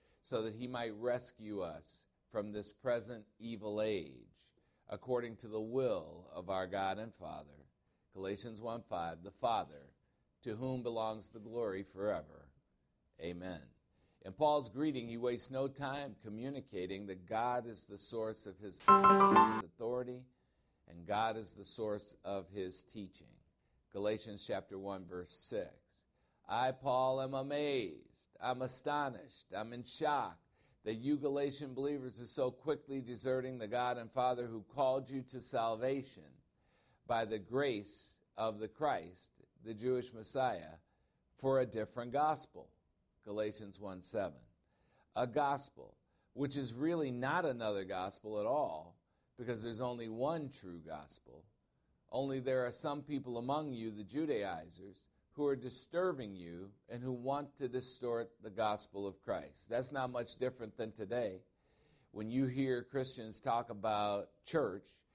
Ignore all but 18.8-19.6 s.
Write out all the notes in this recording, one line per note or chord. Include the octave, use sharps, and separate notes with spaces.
G3 C6 E6
C6 E6
G3
B5 D6
A2 A5 C6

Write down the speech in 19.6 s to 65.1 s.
authority and God is the source of his teaching. Galatians chapter 1 verse 6. I Paul am amazed, I'm astonished, I'm in shock that you Galatian believers are so quickly deserting the God and Father who called you to salvation by the grace of the Christ, the Jewish Messiah, for a different gospel. Galatians 1 7. A gospel, which is really not another gospel at all, because there's only one true gospel. Only there are some people among you, the Judaizers, who are disturbing you and who want to distort the gospel of Christ. That's not much different than today. When you hear Christians talk about church,